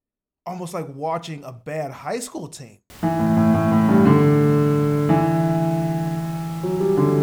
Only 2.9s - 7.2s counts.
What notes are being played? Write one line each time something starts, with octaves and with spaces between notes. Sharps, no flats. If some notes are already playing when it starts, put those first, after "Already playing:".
E3
A2
A2
A2
A2
G2
D3
E3
F#3
G3
D3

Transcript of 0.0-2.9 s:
almost like watching a bad high school team.